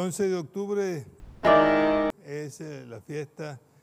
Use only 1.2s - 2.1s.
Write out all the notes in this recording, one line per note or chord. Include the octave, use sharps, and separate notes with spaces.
D#3 G#3 E4 D5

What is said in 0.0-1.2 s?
11 de octubre